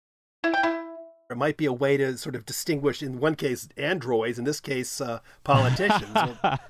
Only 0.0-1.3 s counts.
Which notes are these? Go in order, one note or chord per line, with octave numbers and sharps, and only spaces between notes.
E4
G5
E4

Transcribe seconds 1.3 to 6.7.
it might be a way to sort of distinguish, in one case, androids, in this case, uh, politicians.